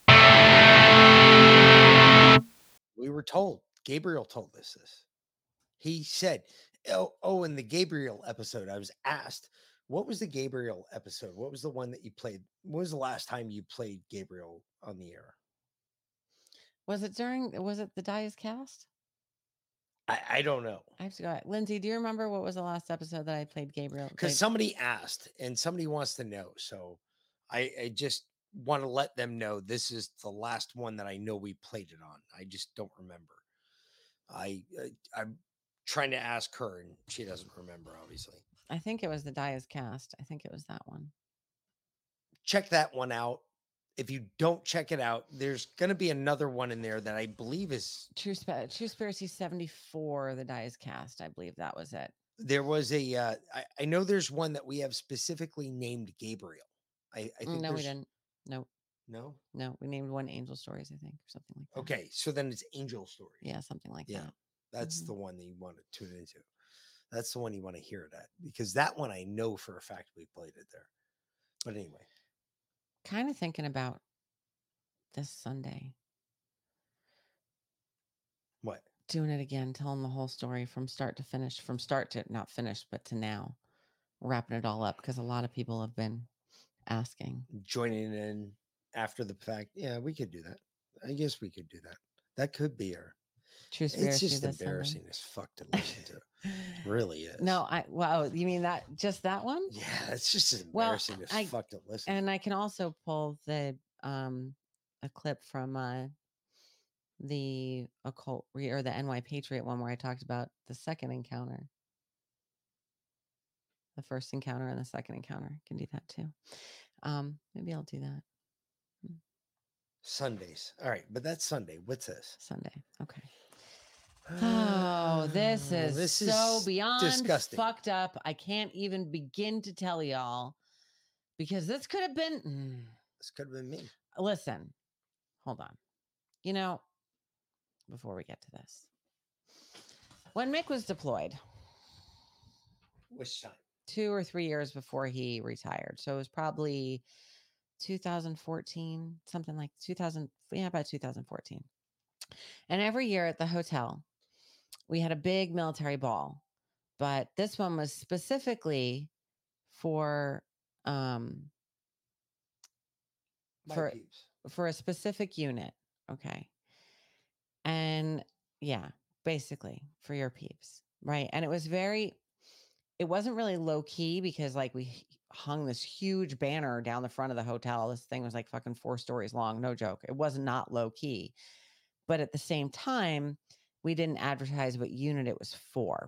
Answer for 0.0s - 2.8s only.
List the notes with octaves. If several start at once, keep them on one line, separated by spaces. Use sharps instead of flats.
C3 A3